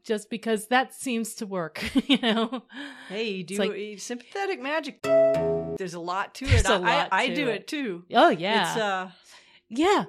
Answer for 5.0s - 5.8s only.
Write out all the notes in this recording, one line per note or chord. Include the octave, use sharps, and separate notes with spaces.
C#3 E5
E2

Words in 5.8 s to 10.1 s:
There's a lot to it. I, lot I, I to do it. it too. Oh yeah. It's uh yeah.